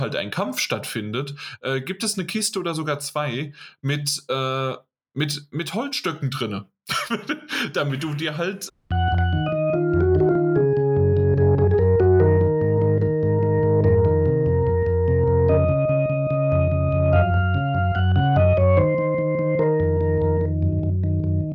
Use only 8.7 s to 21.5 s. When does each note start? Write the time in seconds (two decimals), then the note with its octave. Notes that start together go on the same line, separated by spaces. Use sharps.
8.91 F2 F#5
9.12 F2
9.18 F#5
9.33 D#3
9.46 D#5
9.52 D#3
9.73 D#3 F4
9.94 F2
10.01 F#4
10.15 D#3
10.20 F#4
10.29 F4
10.35 D#3
10.56 C#3 G#4
10.77 C#3
10.96 F#2
11.17 C#3
11.38 F#2 G#4
11.58 F#2 G#4
11.71 G#4
11.78 F#2 A#4
12.00 F#2 F#4
12.20 D#3 A#4
12.41 D#3
12.61 G#2
12.82 D#3
13.02 D#3 A#4
13.23 G#2
13.43 D#3
13.63 G#2
13.84 F2 A#4
14.05 D#3
14.26 C3
14.46 F2
14.67 F2
14.86 F2
15.08 C3
15.28 F2
15.49 C#3 D#5
15.69 C#3
15.89 C#3
16.10 C#3
16.31 C#3
16.52 F2
16.71 C#3
16.92 F2
17.13 F#2 F5
17.34 F#2
17.54 C#3
17.75 F#2
17.95 F#2 F#5
18.16 C#3 F#5
18.36 F#2 D#5
18.57 F#2 C#5
18.77 D#3 C5
18.98 D#3
19.18 D#3
19.39 D#3
19.59 D#3 A#4
19.80 F2
20.01 D#3
20.22 F2
20.41 D#3
20.62 F#2
20.83 F#2
21.04 D#3
21.24 F#2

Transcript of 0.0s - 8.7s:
halt ein Kampf stattfindet, äh, gibt es eine Kiste oder sogar zwei mit, äh, mit, mit Holzstöcken drinne. damit du dir halt